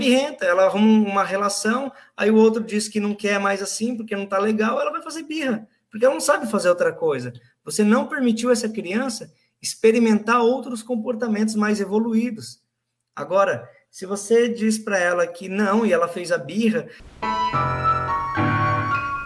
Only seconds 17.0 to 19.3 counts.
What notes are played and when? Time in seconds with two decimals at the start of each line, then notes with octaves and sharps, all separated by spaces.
17.23 A3 B5
17.53 F1 D6 E6
18.08 A#5 C#6
18.35 G1 A2 G6
18.91 F6 D#7